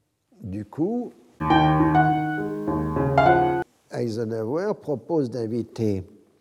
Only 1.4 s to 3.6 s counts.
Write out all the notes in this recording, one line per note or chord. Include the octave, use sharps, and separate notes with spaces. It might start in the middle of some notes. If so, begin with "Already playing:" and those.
Already playing: D#2
D#3 G5
D#3
F#5
D#3
G#3
D#2
C#3
F5
F3 F#5